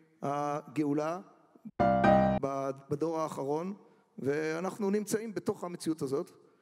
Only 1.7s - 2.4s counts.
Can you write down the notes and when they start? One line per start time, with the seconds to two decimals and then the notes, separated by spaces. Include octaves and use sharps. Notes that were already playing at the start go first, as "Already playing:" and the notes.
1.79 C2 D5 F5
2.04 C2 D#5 G5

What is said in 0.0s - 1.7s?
הגאולה